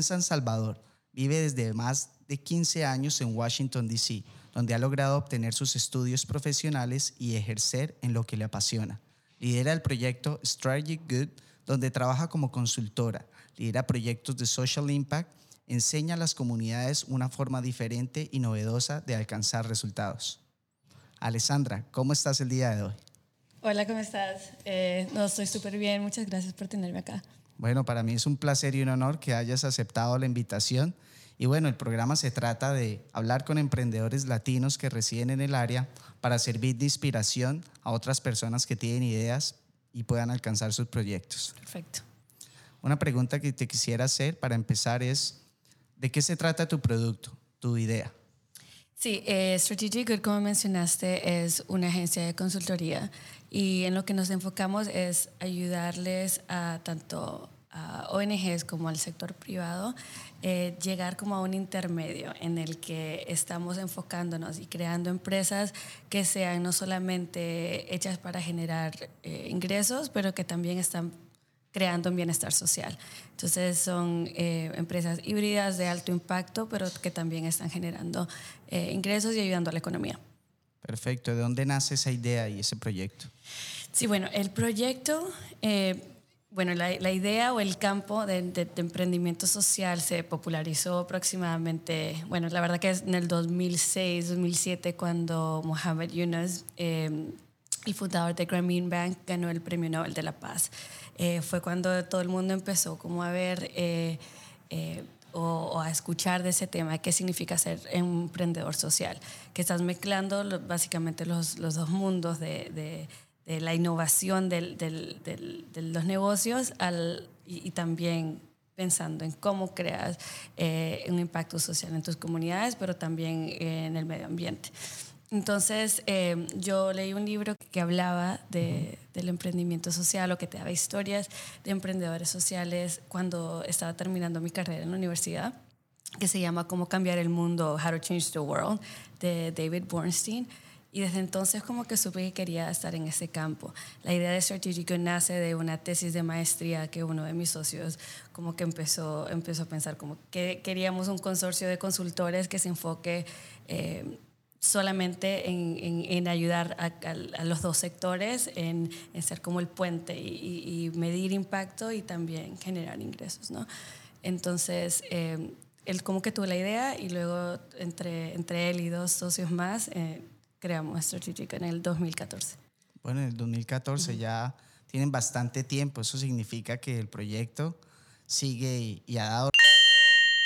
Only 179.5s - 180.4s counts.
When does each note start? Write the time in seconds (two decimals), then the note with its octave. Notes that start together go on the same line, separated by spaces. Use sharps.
179.54 F7
179.59 A#6
179.64 G7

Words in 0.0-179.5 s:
en San Salvador, vive desde más de 15 años en Washington, D.C., donde ha logrado obtener sus estudios profesionales y ejercer en lo que le apasiona. Lidera el proyecto Strategic Good, donde trabaja como consultora, lidera proyectos de social impact, enseña a las comunidades una forma diferente y novedosa de alcanzar resultados. Alessandra, ¿cómo estás el día de hoy? Hola, ¿cómo estás? Eh, no, estoy súper bien. Muchas gracias por tenerme acá. Bueno, para mí es un placer y un honor que hayas aceptado la invitación. Y bueno, el programa se trata de hablar con emprendedores latinos que residen en el área para servir de inspiración a otras personas que tienen ideas y puedan alcanzar sus proyectos. Perfecto. Una pregunta que te quisiera hacer para empezar es, ¿de qué se trata tu producto, tu idea? Sí, eh, Strategic Good, como mencionaste, es una agencia de consultoría y en lo que nos enfocamos es ayudarles a tanto a ONGs como al sector privado eh, llegar como a un intermedio en el que estamos enfocándonos y creando empresas que sean no solamente hechas para generar eh, ingresos, pero que también están creando un bienestar social. Entonces son eh, empresas híbridas de alto impacto, pero que también están generando ingresos y ayudando a la economía. Perfecto. ¿De dónde nace esa idea y ese proyecto? Sí, bueno, el proyecto bueno, la, idea o el campo de, emprendimiento social se popularizó aproximadamente, bueno, la verdad que es en el 2006, 2007, cuando Mohamed Yunus, em, el fundador de Grameen Bank, ganó el Premio Nobel de la Paz. Eh, fue cuando todo el mundo empezó como a ver eh, eh, o, a escuchar de ese tema, qué significa ser emprendedor social, que estás mezclando básicamente los, los, dos mundos de de la innovación de los negocios al, y, también pensando en cómo creas eh, un impacto social en tus comunidades, pero también en el medio ambiente. Entonces, eh, yo leí un libro que hablaba de, del emprendimiento social o que te daba historias de emprendedores sociales cuando estaba terminando mi carrera en la universidad, que se llama Cómo cambiar el mundo, How to Change the World, de David Bornstein. Y desde entonces como que supe que quería estar en ese campo. La idea de Strategic nace de una tesis de maestría que uno de mis socios como que empezó, empezó a pensar como que queríamos un consorcio de consultores que se enfoque eh, solamente en, en, ayudar a, los dos sectores, en, en, ser como el puente y, medir impacto y también generar ingresos. ¿no? Entonces, eh, él como que tuvo la idea y luego entre, entre él y dos socios más eh, creamos Strategic en el 2014. Bueno, en el 2014 ya tienen bastante tiempo. Eso significa que el proyecto sigue y, ha dado